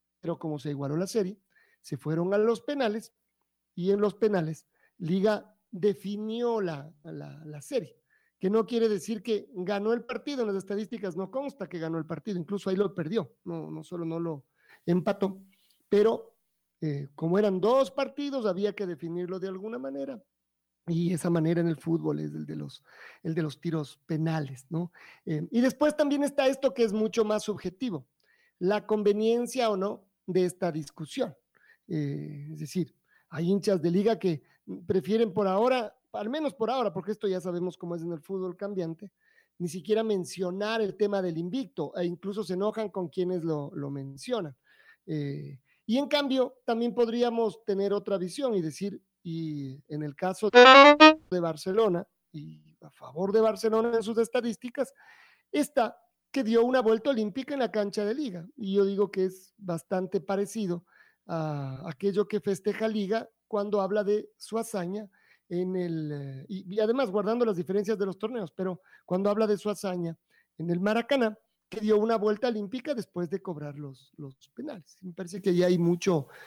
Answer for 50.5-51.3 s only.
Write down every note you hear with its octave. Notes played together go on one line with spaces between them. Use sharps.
B3
C4
C#4
D4
D#4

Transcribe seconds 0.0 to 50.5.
pero como se igualó la serie, se fueron a los penales y en los penales Liga definió la, la serie que no quiere decir que ganó el partido, en las estadísticas no consta que ganó el partido, incluso ahí lo perdió, no, no solo no lo empató, pero eh, como eran dos partidos, había que definirlo de alguna manera. Y esa manera en el fútbol es el de los, el de los tiros penales, ¿no? Eh, y después también está esto que es mucho más subjetivo, la conveniencia o no de esta discusión. Eh, es decir, hay hinchas de liga que prefieren por ahora al menos por ahora, porque esto ya sabemos cómo es en el fútbol cambiante, ni siquiera mencionar el tema del invicto, e incluso se enojan con quienes lo, mencionan. Eh, y en cambio, también podríamos tener otra visión y decir, y en el caso